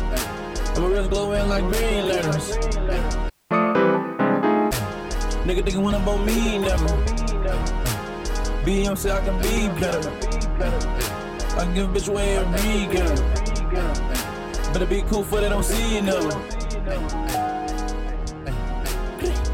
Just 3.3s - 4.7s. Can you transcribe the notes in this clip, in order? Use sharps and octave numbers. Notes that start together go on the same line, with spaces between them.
F3 A3 D5 D6 D#6 C#7
E3 G3 C4 G4 B4
A5
C3 E3 G3 G#3 C4 D4
A3 D#4 F4 G#4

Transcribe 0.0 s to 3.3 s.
And my wrist glowing like green letters.